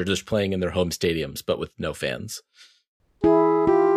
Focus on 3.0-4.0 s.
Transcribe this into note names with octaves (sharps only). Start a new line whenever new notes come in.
E4 G#4
F4 G4